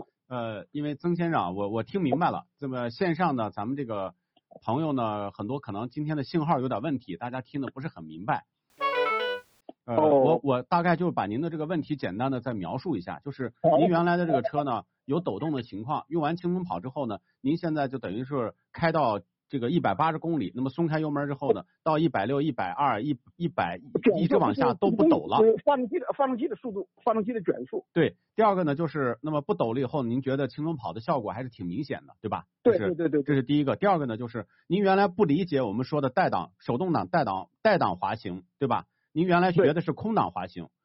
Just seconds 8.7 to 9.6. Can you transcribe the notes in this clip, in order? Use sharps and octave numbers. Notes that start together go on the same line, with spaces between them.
D3 C#5
D3 B4
A4
A3
B4
G2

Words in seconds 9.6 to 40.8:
呃，哦我我大概就把您的这个问题简单的再描述一下，就是您原来的这个车呢有抖动的情况，用完轻松跑之后呢，您现在就等于是开到这个一百八十公里，那么松开油门之后呢，到一百六、一百二、一一百一直往下都不抖了。呃发动机的发动机的速度，发动机的转速。对，第二个呢，就是那么不抖了以后，您觉得轻松跑的效果还是挺明显的，对吧？对对对对这是第一个。第二个呢，就是您原来不理解我们说的带档、手动挡带档、带档滑行，对吧？您原来学的是空档滑行，